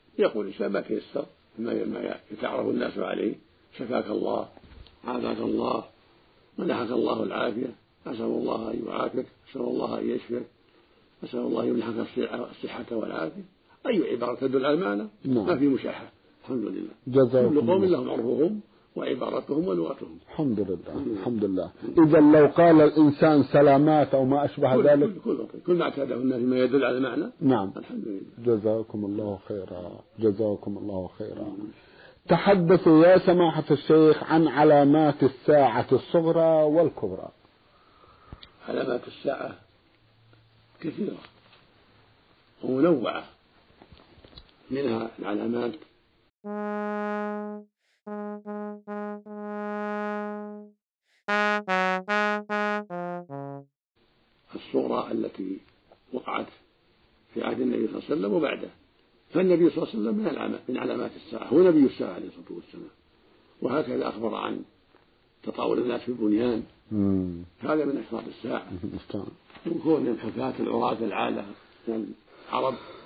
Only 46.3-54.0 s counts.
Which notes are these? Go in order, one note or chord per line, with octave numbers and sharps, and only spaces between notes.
G#3
G#3
G#3
G#3
G#3
G#3
F#3
G#3
G#3
F3
C#3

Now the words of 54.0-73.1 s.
الصغرى التي وقعت في عهد النبي صلى الله عليه وسلم وبعده. فالنبي صلى الله عليه وسلم من العلامات من علامات الساعة. هو نبي الساعة عليه الصلاة والسلام. وهكذا أخبر عن تطاول الناس في البنيان. هذا من أشراط الساعة. مستعان. وكون الحفاة العراة العالة من العرب.